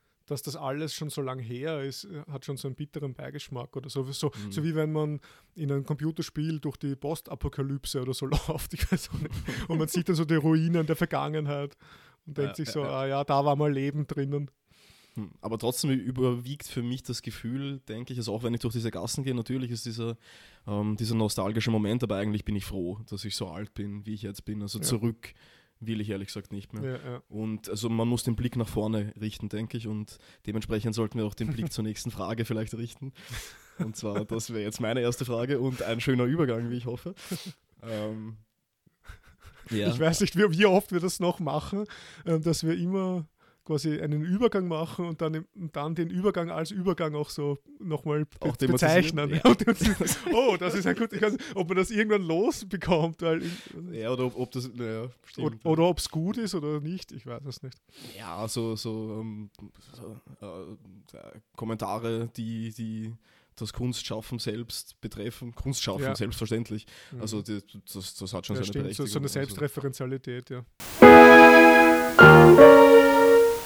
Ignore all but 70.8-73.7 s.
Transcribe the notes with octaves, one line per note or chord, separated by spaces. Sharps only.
B3 E4 G#4 G#5
D#2 A#3 F4 F6
C#4 A#4 D5